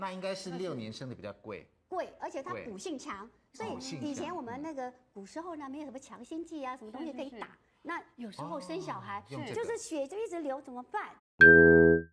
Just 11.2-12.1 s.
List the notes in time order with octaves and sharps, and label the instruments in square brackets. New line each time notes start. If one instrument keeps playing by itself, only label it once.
[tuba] E2 [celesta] G6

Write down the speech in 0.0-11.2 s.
那应该是六年生的比较贵。贵，而且它补性强，所以以前我们那个古时候呢，没有什么强心剂啊，什么东西可以打。那有时候生小孩就是血就一直流，怎么办？